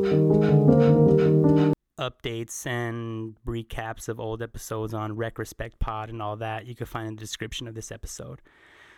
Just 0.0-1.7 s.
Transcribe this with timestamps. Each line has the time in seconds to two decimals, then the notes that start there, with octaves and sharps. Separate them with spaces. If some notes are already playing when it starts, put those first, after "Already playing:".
Already playing: G3 A#4
0.11 D#3
0.30 G#3
0.48 D3
0.68 A#3 C5
0.78 A#4
0.87 D#3
0.96 A#4
1.06 G3
1.25 D#3
1.44 D4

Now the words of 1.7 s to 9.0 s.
updates and recaps of old episodes on Rec Respect Pod and all that you can find in the description of this episode.